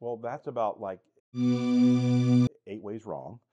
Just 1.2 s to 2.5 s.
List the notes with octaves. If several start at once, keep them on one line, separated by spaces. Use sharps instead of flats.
B2 B3 D6
D6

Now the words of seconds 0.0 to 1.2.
Well, that's about like